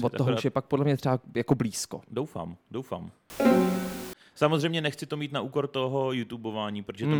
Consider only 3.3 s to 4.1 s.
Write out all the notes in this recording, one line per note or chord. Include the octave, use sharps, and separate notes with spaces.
C#4
C4
F#3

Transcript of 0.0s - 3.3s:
Od toho akorát... už je pak podle mě třeba jako blízko. Doufám, doufám.